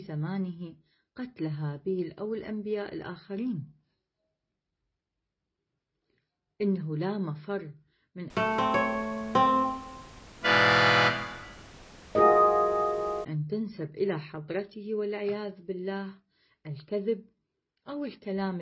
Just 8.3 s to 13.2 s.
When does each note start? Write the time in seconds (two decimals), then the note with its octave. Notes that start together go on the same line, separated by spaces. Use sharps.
8.37 A3
8.58 C4
8.74 C#5
9.35 C4
10.44 G#2 B2 E3 B4 D5 F5
12.15 F4 F#4 G#4 A#4 D#5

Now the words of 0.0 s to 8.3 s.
زمانه قتل هابيل أو الأنبياء الآخرين. إنه لا مفر من